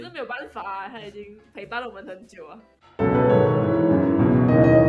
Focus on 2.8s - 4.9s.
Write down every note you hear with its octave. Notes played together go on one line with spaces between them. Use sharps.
C#2 B2 F#3 A4
B4
G#2 D#3 F#3 C#5
G#2 E3
F#2 E3
C#2 B2 F#3
D#2 C#3 E3 D#5
D#5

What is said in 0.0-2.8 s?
可是，没有办法啊，他已经陪伴了我们很久啊，